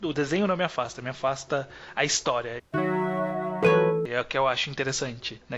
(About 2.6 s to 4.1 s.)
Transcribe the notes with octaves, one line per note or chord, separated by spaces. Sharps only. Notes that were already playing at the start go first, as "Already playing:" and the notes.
D#3 F#3 F#4 E5
E3 F3 A4 B4 C#5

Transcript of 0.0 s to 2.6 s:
O desenho não me afasta, me afasta a história.